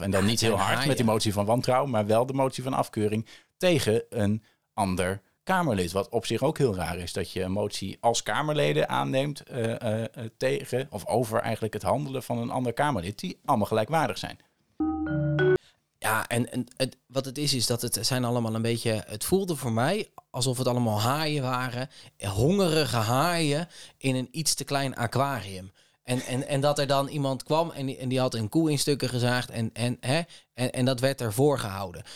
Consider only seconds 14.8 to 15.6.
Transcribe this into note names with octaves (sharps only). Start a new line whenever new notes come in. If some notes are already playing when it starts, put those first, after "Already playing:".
Already playing: D#2 D#4
D3 F3
F#4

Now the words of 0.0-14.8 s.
En dan niet heel hard met die motie van wantrouwen, maar wel de motie van afkeuring tegen een ander Kamerlid. Wat op zich ook heel raar is, dat je een motie als Kamerleden aanneemt uh, tegen of over eigenlijk het handelen van een ander Kamerlid, die allemaal gelijkwaardig zijn.